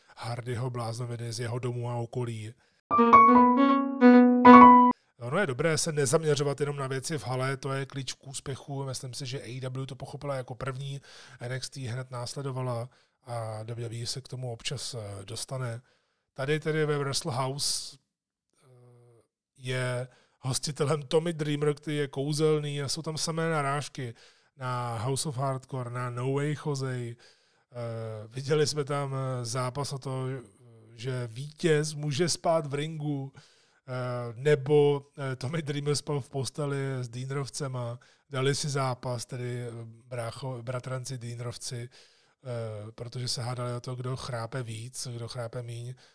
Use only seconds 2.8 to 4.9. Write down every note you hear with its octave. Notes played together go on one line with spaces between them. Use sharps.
D6
A#3
C#6
B3
B5
C#4
B3
B3 B5
C#6
B5